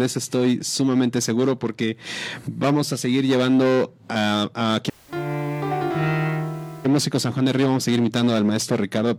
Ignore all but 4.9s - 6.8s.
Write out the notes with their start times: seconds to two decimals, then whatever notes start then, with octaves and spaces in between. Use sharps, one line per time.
5.12 D3 F4
5.62 G4
5.71 F#4
5.81 F4
5.91 D#3 E4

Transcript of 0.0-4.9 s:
eso estoy sumamente seguro porque vamos a seguir llevando a, aquí